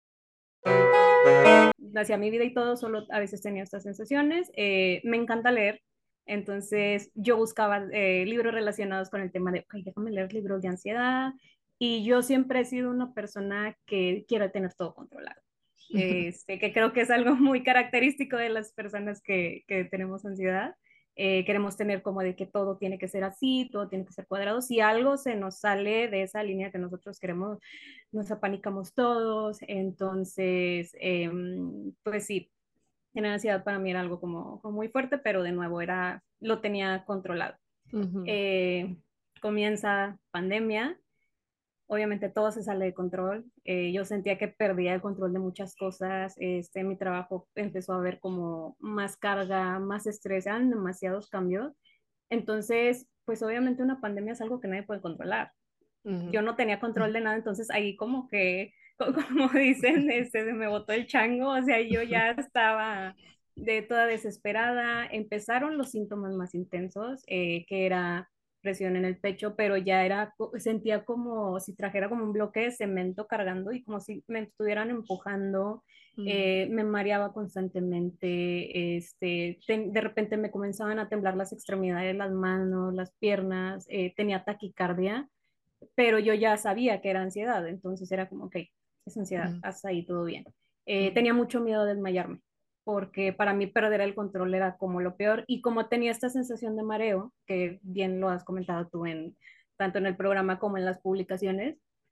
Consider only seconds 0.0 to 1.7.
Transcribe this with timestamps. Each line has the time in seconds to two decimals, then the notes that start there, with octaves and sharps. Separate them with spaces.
0.66 C3 F#3 B4
0.92 G#4
1.24 C#3
1.45 A3 D#4